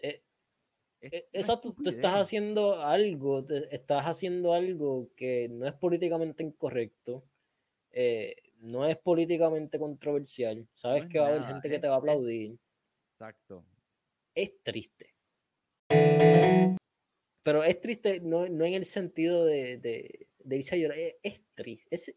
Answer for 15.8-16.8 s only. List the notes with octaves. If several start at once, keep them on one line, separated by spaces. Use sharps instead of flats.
D3 E3
D3 E3
F3
E3 F#3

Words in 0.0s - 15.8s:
Eh, eh, exacto, tú estás haciendo algo, estás haciendo algo que no es políticamente incorrecto. Eh, no es políticamente controversial, sabes que va a haber gente que te va a aplaudir. Exacto. Es triste.